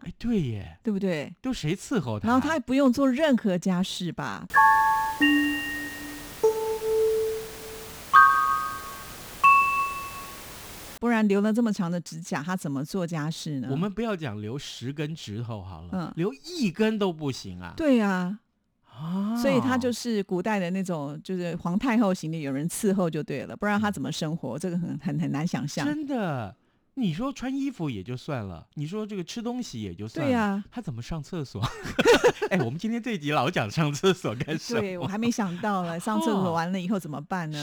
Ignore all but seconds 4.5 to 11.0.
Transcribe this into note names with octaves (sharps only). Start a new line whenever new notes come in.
A5 C#6 G#6 A6
D4 A#6 F7
A4
C#6 D#6 G6
C#6 E7